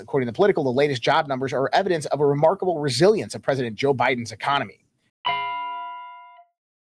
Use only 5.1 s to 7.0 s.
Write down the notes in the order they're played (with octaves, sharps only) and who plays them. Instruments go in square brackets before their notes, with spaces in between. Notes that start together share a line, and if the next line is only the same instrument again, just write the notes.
[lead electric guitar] F5 B5